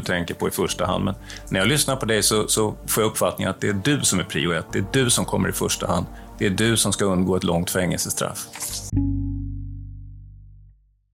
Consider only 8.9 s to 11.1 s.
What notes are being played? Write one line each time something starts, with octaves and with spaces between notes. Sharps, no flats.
G1 C#4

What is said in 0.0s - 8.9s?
tänker på i första hand. Men när jag lyssnar på dig så, så får jag uppfattningen att det är du som är prio ett. Det är du som kommer i första hand. Det är du som ska undgå ett långt fängelsestraff.